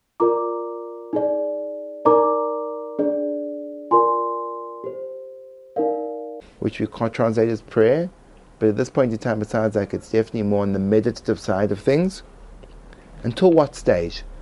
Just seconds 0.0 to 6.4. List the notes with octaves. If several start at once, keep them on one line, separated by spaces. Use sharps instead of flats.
F4 A#4 D5 A#5 D6
D#4 G#4 D5
D#4 A#4 D5 A#5 D6
D4 G#4 D5
F4 A#4 D5 G#5 C6
G4 C5
D#4 A#4 D5 F5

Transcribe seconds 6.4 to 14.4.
which we can't translate as prayer, but at this point in time it sounds like it's definitely more on the meditative side of things. Until what stage?